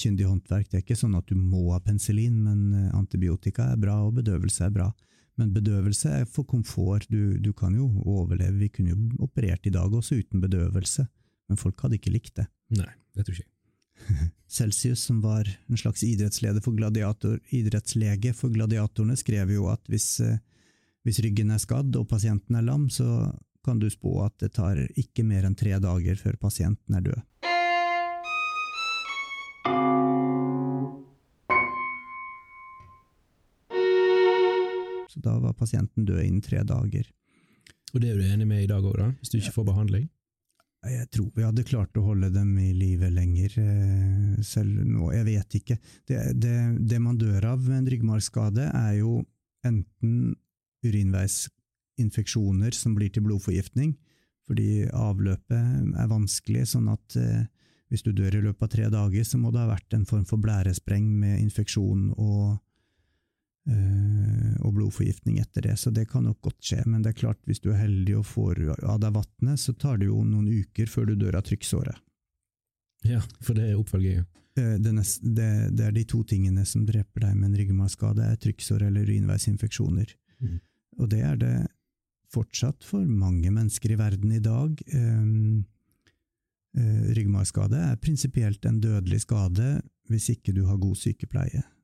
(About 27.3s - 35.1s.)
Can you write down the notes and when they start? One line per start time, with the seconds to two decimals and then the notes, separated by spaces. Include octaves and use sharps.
27.43 F4
28.24 D#6
28.75 E6
29.07 C#6
29.65 C#3 C4 F#4 F5 D6
31.50 C6 C#7
33.72 F#4 A#4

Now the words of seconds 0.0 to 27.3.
kyndig håndverk. Det er ikke sånn at du må ha penicillin, men eh, antibiotika er bra, og bedøvelse er bra. Men bedøvelse er for komfort. Du, du kan jo overleve. Vi kunne jo operert i dag også uten bedøvelse, men folk hadde ikke likt det. Nei, det tror jeg. Celsius, som var en slags idrettsleder for gladiator, idrettslege for gladiatorene, skrev jo at hvis, eh, hvis ryggen er skadd og pasienten er lam, så kan du spå at det tar ikke mer enn tre dager før pasienten er død.